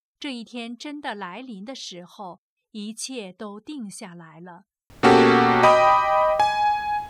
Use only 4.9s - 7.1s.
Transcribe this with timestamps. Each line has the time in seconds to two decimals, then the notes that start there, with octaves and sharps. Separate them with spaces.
5.03 B2 A#3 C#4 F#4 G4 A4
5.63 D#5 G5 B5 D6 D#6
6.40 G#5